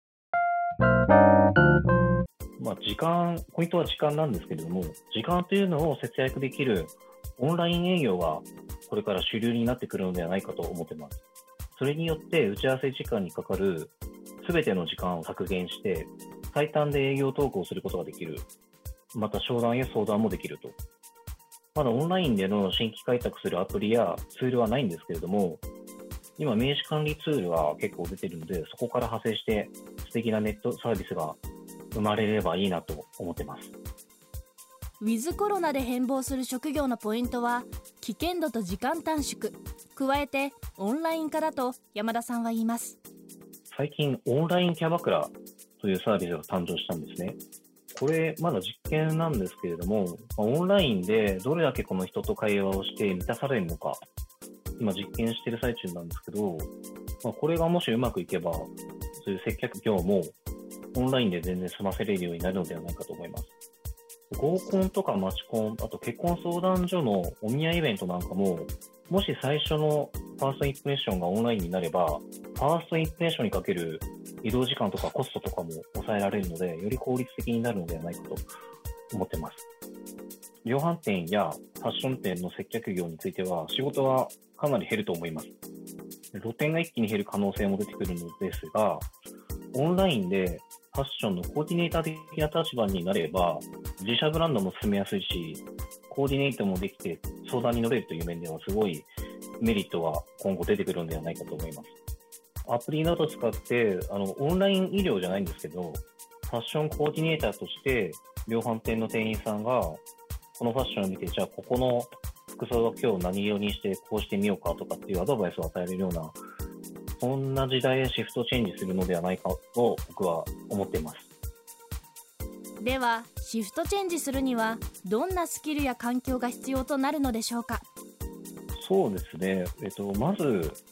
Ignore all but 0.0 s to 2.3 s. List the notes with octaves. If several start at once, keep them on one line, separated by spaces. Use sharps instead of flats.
F5
B1 A#3 C5 E5 F6
G2 C#4 D#4 D5 F#5
D2 F3 D#4 F4 F6 F#6
B1 F3 C5